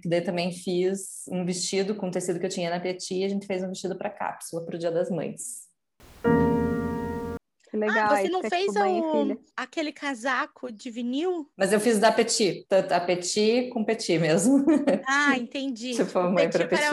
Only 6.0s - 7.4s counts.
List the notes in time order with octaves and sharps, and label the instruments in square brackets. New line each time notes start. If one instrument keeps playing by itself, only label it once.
[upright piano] F1 E2 C#3 [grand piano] A#3 A#4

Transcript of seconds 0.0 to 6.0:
Que daí também fiz um vestido com tecido que eu tinha na petit, a gente fez um vestido para cápsula para o Dia das Mães.